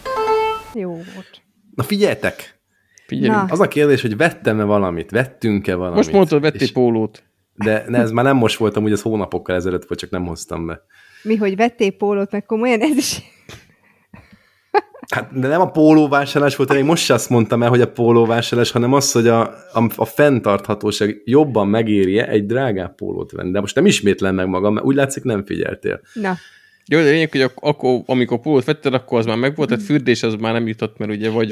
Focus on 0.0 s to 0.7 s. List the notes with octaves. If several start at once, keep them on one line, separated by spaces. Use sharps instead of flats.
C5
A4
A4